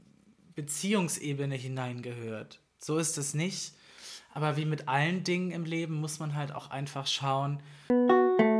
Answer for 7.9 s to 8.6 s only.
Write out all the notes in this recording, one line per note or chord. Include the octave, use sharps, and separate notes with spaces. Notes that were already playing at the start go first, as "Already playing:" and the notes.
Already playing: B3
F#4
A3